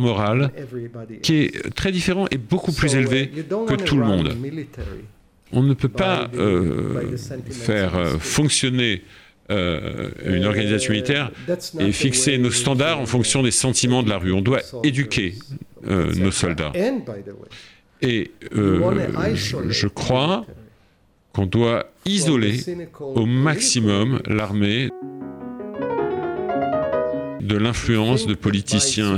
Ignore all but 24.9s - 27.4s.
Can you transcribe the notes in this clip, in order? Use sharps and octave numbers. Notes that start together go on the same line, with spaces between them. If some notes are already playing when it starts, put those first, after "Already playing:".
Already playing: F#4
C#3
C#2
B3
G#3
C#5
C#3 B4
A#4
D#2 F4 G#4
F#4
D#2
F4
G#3 F#4
C#5 F5
C#3
F5
D#2 D#5
C#5
D#2 B4 D#5
C#3